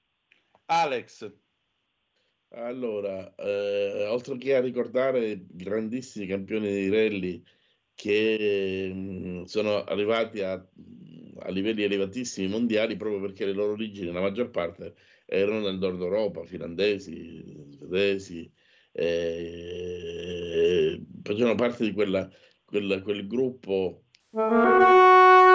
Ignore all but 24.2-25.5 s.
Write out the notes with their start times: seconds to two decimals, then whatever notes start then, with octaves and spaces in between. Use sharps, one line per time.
24.36 A3
24.50 A#3
24.65 F#4
24.80 F#4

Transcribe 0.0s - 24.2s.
Alex, allora, eh, oltre che a ricordare grandissimi campioni di rally che mh, mm, sono arrivati a, a, livelli elevatissimi mondiali proprio perché le loro origini, la maggior parte, erano nel nord Europa, finlandesi, svedesi, eh, facevano parte di quella, quella, quel gruppo